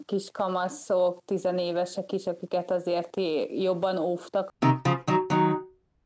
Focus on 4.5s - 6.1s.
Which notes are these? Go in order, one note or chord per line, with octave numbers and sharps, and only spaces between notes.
C3 D#3
C#3 F3
D#3 F#3
D#3 F#3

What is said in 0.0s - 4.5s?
kiskamaszok, tizenévesek is, akiket azért jobban óvtak